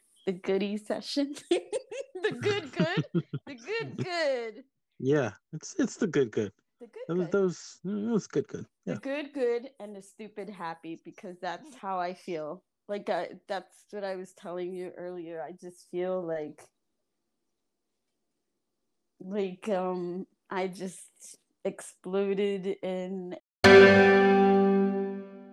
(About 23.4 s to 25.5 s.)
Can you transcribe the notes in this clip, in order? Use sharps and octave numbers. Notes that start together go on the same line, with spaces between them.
G3 B3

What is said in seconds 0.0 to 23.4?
the goodie session. the good good. The good good. Yeah, it's it's the good good. The good Those good. those those good good. the good good and the stupid happy because that's how i feel like I, that's what i was telling you earlier i just feel like like um i just exploded and